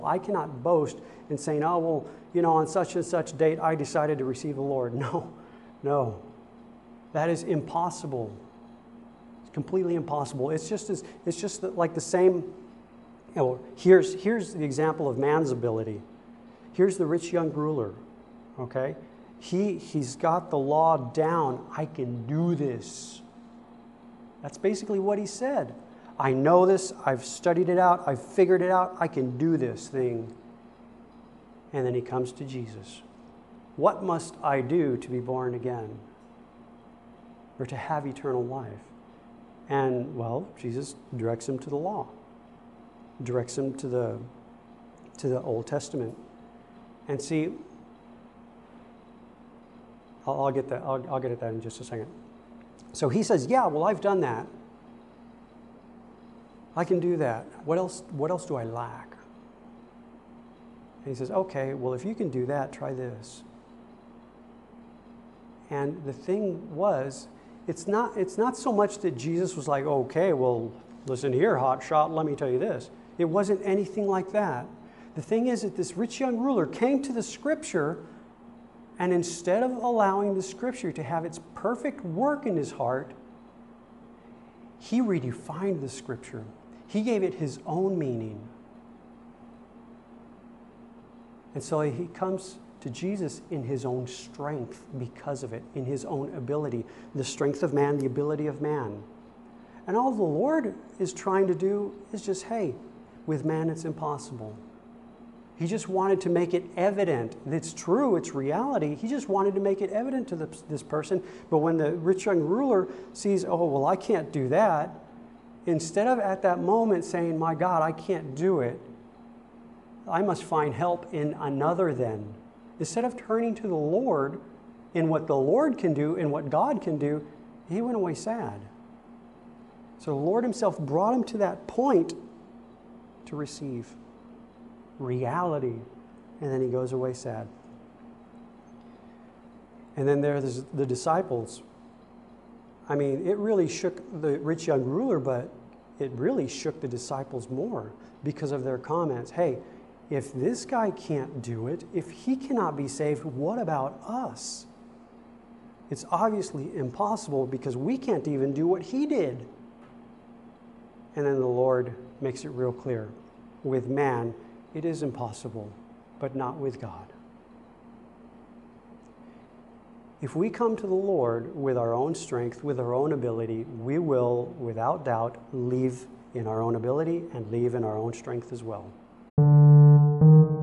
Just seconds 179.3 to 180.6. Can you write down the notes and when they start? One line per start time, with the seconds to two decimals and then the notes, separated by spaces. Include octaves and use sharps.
179.38 D3
180.21 D#3